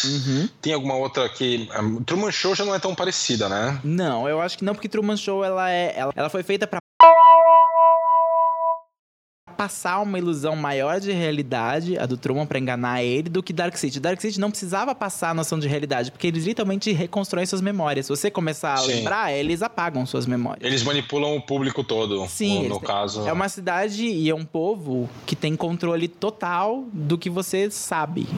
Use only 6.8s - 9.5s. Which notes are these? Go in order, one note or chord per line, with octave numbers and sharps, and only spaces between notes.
E5 B5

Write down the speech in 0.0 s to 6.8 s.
Uhum. Tem alguma outra que a Truman Show já não é tão parecida, né? Não, eu acho que não, porque Truman Show ela é, ela, ela foi feita pra